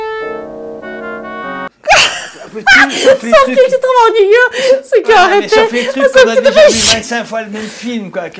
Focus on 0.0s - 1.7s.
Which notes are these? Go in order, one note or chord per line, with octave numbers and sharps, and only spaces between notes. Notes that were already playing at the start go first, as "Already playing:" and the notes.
Already playing: A4
F#2 D#3 A3
F#2 D#3 A3 F#4
F4
F#4
C#3 F#3 C4 D#4